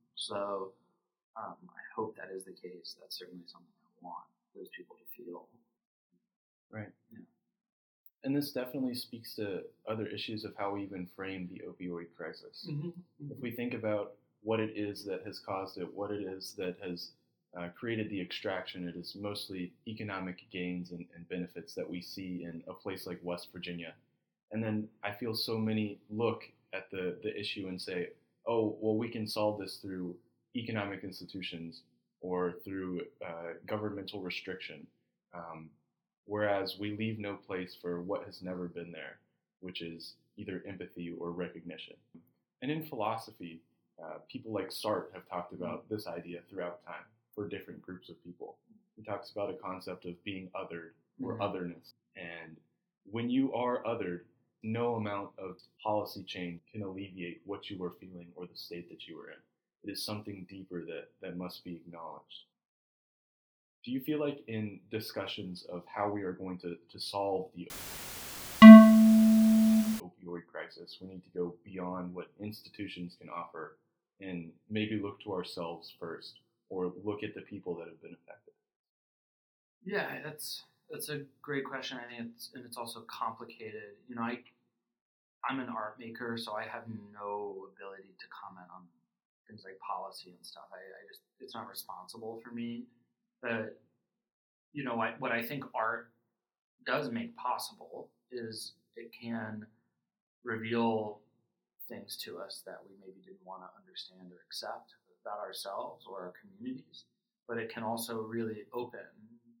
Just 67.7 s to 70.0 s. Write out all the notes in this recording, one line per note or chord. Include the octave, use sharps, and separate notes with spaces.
A3